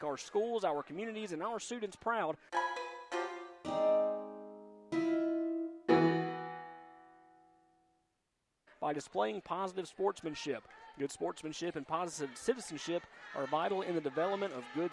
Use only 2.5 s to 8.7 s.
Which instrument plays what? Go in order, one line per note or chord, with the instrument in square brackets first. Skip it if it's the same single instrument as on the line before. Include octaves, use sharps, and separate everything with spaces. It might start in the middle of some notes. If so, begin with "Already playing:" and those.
[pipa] F3 G#5 B5
B4
F3 F#3 F4 G4
[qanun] G#3 C4 D#4 D5
E4 F4 D#5 E5
[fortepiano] E3 B3 F#4